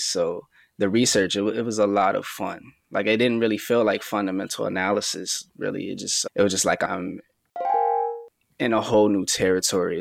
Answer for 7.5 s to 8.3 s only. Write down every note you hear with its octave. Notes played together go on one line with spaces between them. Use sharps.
A#4 C5 F5 G5 G#5